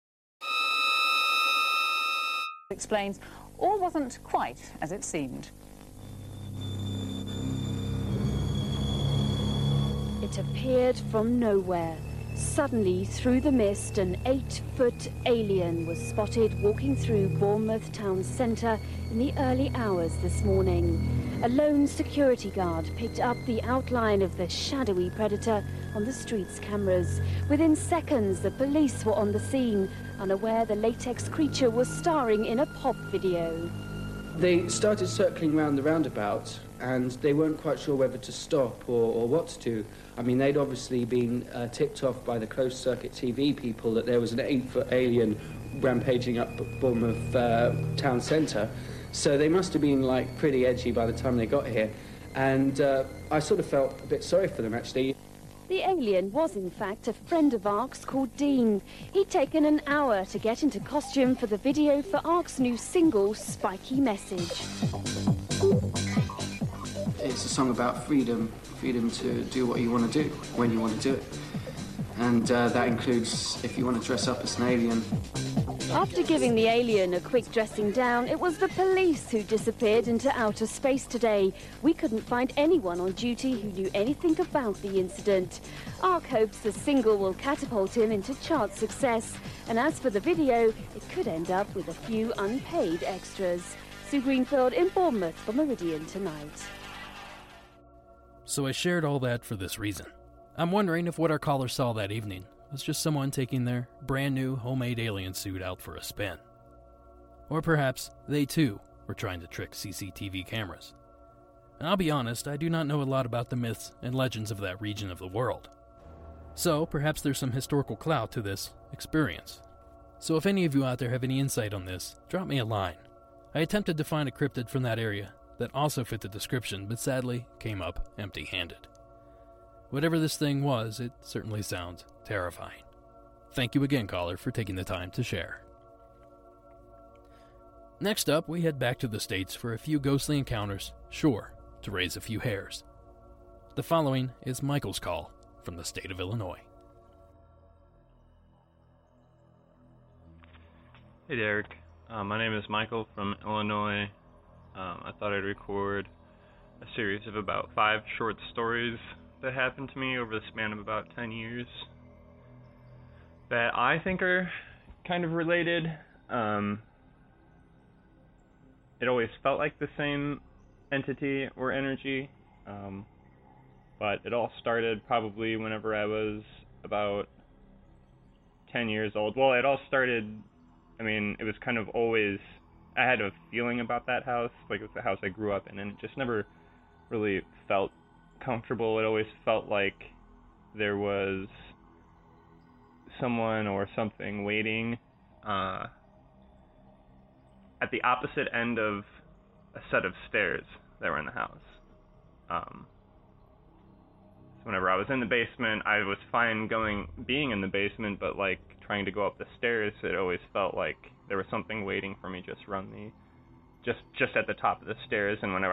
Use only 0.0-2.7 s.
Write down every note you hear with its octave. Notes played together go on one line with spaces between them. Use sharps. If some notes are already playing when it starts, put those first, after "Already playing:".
D#6 E6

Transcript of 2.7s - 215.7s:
explains, all wasn't quite as it seemed. It appeared from nowhere Suddenly, through the mist, an eight-foot alien was spotted walking through Bournemouth town centre in the early hours this morning. A lone security guard picked up the outline of the shadowy predator on the street's cameras. Within seconds, the police were on the scene, unaware the latex creature was starring in a pop video. They started circling around the roundabout and they weren't quite sure whether to stop or, or what to do. I mean, they'd obviously been uh, tipped off by the closed circuit TV people that there was an eight foot alien rampaging up Bournemouth uh, town centre. So they must have been like pretty edgy by the time they got here. And uh, I sort of felt a bit sorry for them actually. The alien was in fact a friend of Ark's called Dean. He'd taken an hour to get into costume for the video for Ark's new single, Spiky Message. It's a song about freedom, freedom to do what you want to do, when you want to do it. And uh, that includes if you want to dress up as an alien. After giving the alien a quick dressing down, it was the police who disappeared into outer space today. We couldn't find anyone on duty who knew anything about the incident. Ark hopes the single will catapult him into chart success. And as for the video, it could end up with a few unpaid extras. Sue Greenfield in Bournemouth for Meridian tonight. So I shared all that for this reason. I'm wondering if what our caller saw that evening was just someone taking their brand new homemade alien suit out for a spin. Or perhaps they too were trying to trick CCTV cameras. And I'll be honest, I do not know a lot about the myths and legends of that region of the world. So perhaps there's some historical clout to this experience. So if any of you out there have any insight on this, drop me a line. I attempted to find a cryptid from that area that also fit the description, but sadly came up empty handed. Whatever this thing was, it certainly sounds terrifying. Thank you again, caller, for taking the time to share. Next up, we head back to the States for a few ghostly encounters, sure, to raise a few hairs. The following is Michael's call from the state of Illinois. Hey, Derek. Uh, my name is Michael from Illinois. Um, I thought I'd record a series of about five short stories that happened to me over the span of about 10 years that I think are kind of related. Um, it always felt like the same entity or energy, um, but it all started probably whenever I was about 10 years old. Well, it all started, I mean, it was kind of always, I had a feeling about that house, like it was the house I grew up in, and it just never really felt comfortable. It always felt like there was someone or something waiting uh, at the opposite end of a set of stairs that were in the house. Um, whenever I was in the basement, I was fine going being in the basement, but like trying to go up the stairs, it always felt like there was something waiting for me just run the just just at the top of the stairs. And whenever